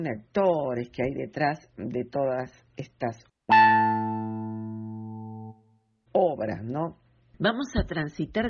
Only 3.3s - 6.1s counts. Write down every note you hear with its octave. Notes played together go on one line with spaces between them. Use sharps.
A2 A5